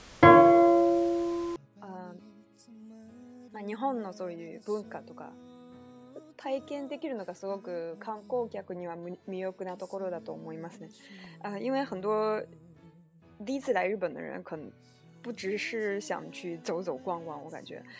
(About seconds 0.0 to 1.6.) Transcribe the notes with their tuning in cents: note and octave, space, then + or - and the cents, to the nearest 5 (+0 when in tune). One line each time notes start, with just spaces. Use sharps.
F4 -35 C#5 +0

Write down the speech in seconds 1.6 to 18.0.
啊，まあ日本のそういう文化とか体験できるのがすごく観光客には魅力なところだと思いますね。あ、因为很多。第一次来日本的人，可能不只是想去走走逛逛，我感觉，